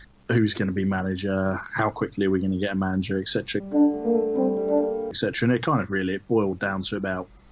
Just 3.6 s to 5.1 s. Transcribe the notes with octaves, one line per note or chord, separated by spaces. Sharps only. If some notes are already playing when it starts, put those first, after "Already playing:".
Already playing: G3
D3 D4
A3
A#3
A3
G3 C4
G3
D4
A#3